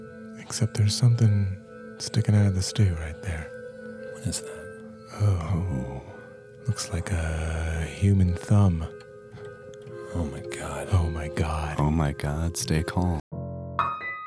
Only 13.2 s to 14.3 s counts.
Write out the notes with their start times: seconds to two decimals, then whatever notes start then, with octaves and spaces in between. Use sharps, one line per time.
13.32 F1
13.79 D#6
14.01 B6